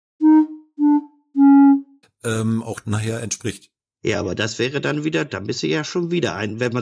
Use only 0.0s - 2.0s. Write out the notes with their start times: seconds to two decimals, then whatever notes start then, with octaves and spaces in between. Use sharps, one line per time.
0.22 D#4
0.79 D4
1.36 C#4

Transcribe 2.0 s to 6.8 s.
ähm, auch nachher entspricht. Ja, aber das wäre dann wieder, da bist du ja schon wieder ein, wenn man